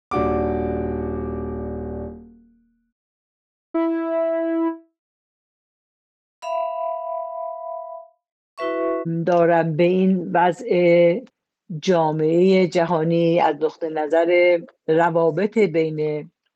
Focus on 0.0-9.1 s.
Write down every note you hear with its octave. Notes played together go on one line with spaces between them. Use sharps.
D#1 D4 F#4 D6
E4
E5 F5 B5
E4 F#4 B4 E5 C#6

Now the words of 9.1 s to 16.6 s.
دارم به این وضع جامعه جهانی از نقطه نظر روابط بین